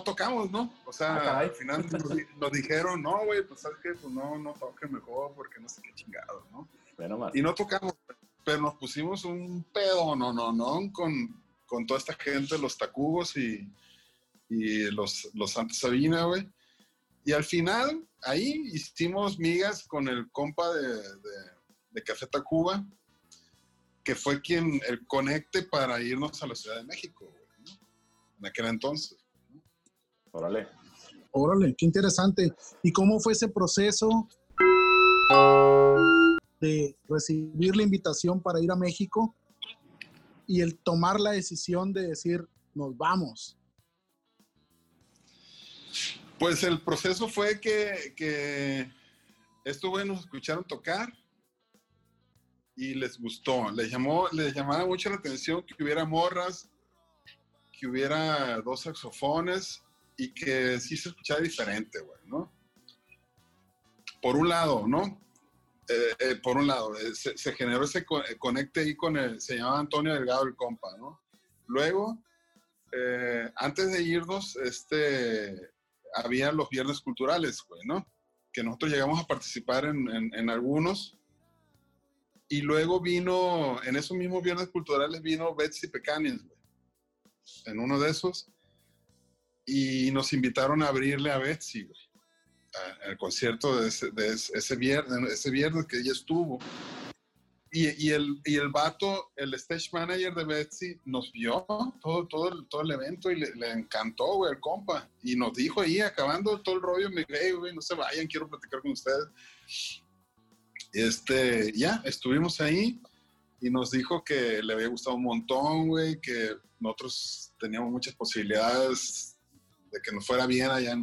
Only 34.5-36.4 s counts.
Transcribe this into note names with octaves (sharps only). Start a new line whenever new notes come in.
F#4 E6
C#3 G5 C#6
E4 F6